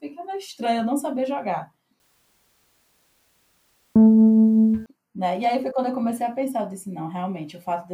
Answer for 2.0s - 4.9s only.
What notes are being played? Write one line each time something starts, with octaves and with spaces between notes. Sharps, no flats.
A3